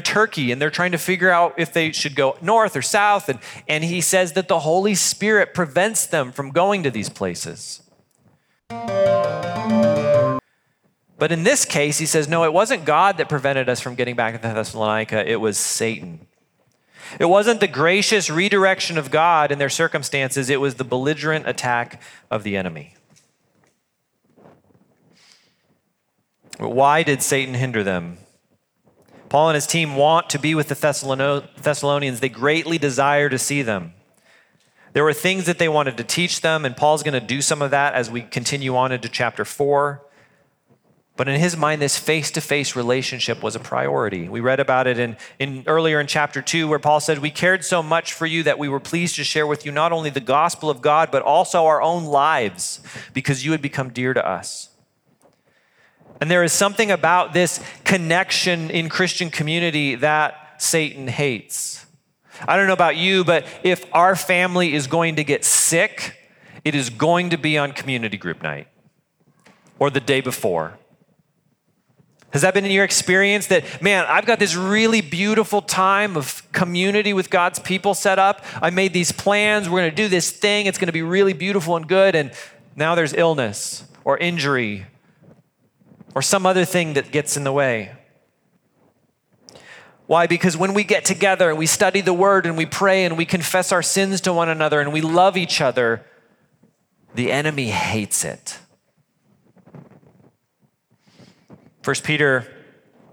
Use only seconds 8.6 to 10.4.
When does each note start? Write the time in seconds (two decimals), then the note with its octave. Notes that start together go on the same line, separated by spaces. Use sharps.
8.70 A#3
8.88 G3
9.06 F3
9.24 D#3
9.43 F3
9.56 A3
9.70 G3
9.83 D#3
9.96 D3
10.14 C3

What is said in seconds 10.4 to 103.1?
But in this case, he says, no, it wasn't God that prevented us from getting back to Thessalonica, it was Satan. It wasn't the gracious redirection of God in their circumstances, it was the belligerent attack of the enemy. But why did Satan hinder them? Paul and his team want to be with the Thessalonians. They greatly desire to see them. There were things that they wanted to teach them, and Paul's going to do some of that as we continue on into chapter 4. But in his mind, this face to face relationship was a priority. We read about it in, in, earlier in chapter 2, where Paul said, We cared so much for you that we were pleased to share with you not only the gospel of God, but also our own lives, because you had become dear to us. And there is something about this connection in Christian community that Satan hates. I don't know about you, but if our family is going to get sick, it is going to be on community group night or the day before has that been in your experience that, man, I've got this really beautiful time of community with God's people set up? I made these plans. We're going to do this thing. It's going to be really beautiful and good. And now there's illness or injury or some other thing that gets in the way. Why? Because when we get together and we study the word and we pray and we confess our sins to one another and we love each other, the enemy hates it. 1 Peter